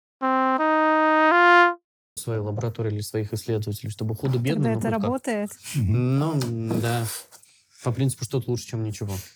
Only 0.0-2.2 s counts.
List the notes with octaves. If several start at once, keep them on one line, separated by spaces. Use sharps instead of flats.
C4
D#4
F4